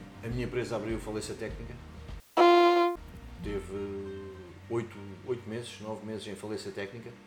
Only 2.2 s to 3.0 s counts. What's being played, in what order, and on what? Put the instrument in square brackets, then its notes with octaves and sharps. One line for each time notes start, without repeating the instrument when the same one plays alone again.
[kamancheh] F4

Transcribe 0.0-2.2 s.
a minha empresa abriu falência técnica,